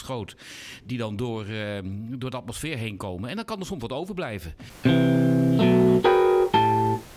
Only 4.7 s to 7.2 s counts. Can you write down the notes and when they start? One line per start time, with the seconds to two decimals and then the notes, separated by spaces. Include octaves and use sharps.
4.85 C3 E3
5.59 B2 F#3 A3
6.04 F#4 G#4 A#4 B4 C#5 G5
6.54 A2 G4 A5